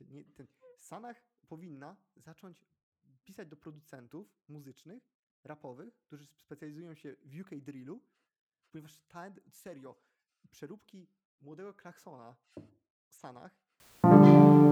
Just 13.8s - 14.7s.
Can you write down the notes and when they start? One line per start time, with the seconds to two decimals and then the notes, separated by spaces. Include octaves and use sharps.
14.04 F3
14.11 D3 G3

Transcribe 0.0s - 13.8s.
Nie, ten, Sanach powinna zacząć pisać do producentów muzycznych, rapowych, którzy specjalizują się w UK drillu, ponieważ ta, serio, przeróbki młodego Klaksona w Sanach,